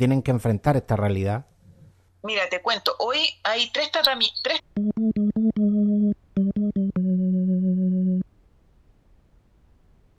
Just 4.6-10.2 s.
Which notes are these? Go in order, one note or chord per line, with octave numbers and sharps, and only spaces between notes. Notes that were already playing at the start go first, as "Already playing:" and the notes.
G#3
A3
G#3
A3
G#3
G3
G#3
G3
F#3